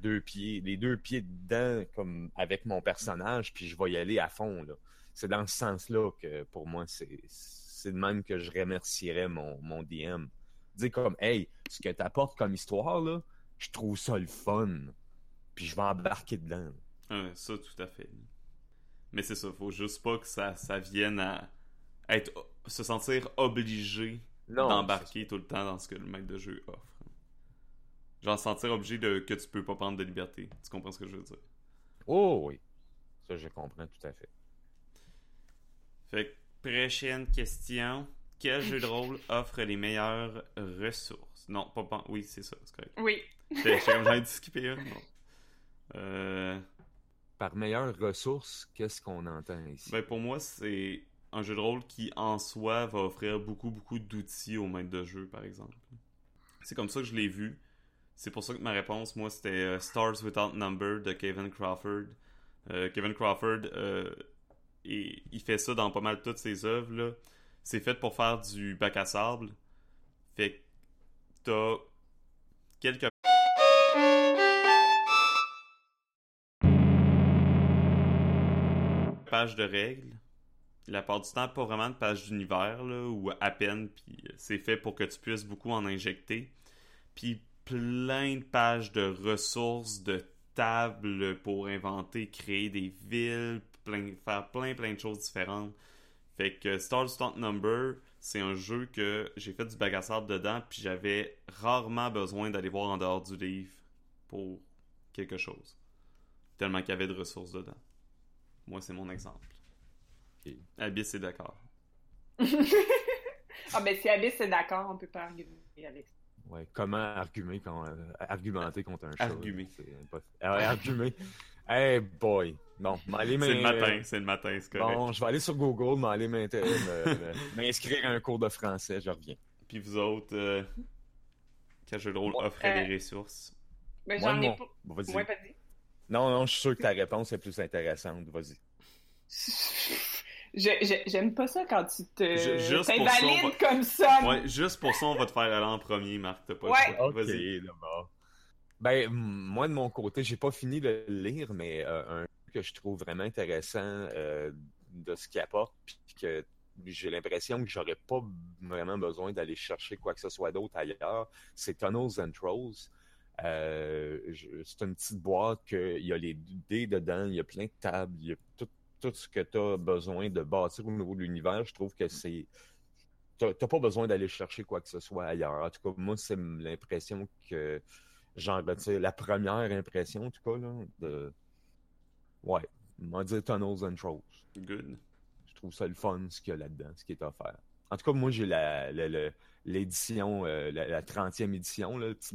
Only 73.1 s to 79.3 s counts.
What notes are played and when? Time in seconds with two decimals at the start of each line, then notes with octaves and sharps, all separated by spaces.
73.25 F#5
73.58 C#5 D#5
73.95 D4 C#5
74.36 G4
74.68 A5
75.08 D6 E6
76.63 F2 C#3 G3